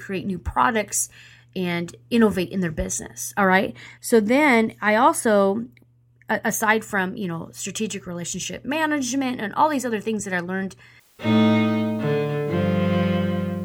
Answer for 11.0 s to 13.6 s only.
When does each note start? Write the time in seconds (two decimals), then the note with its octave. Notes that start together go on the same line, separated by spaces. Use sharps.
11.20 A2 D#4
12.00 D3
12.49 G2 F3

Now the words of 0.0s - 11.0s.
create new products and innovate in their business all right? So then i also aside from you know strategic relationship management and all these other things that i learned